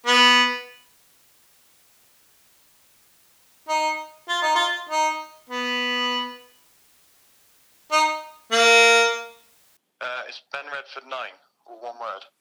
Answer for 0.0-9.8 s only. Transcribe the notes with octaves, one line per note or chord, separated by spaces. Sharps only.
B3
D#4
F4
D#4
F4
D#4
B3
D#4
A#3